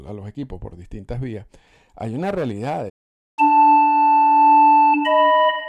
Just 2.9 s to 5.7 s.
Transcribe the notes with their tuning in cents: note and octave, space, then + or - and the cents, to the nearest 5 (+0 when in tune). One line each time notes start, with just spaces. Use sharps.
D4 +0 A5 +0
D#5 +0 B5 +0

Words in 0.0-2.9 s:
a, los equipos por distintas vías, hay una realidad